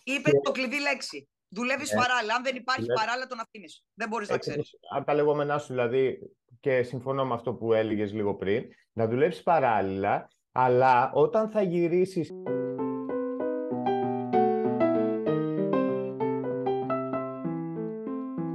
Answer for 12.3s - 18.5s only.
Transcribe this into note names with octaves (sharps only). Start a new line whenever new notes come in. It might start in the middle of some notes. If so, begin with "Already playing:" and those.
Already playing: F#3
C3 B4
C4 A4
C4 B4
D#4 B4
B2
G4 G5
B2
A3 F#4 F#5
B2
E4 E5
A3
D#3 D#4 D#5
G3
C4 C5
C3
C3 A4
B4
C3
G4 G5
C3
E5 E6
C4 E5 E6
E3
A3
C4
E3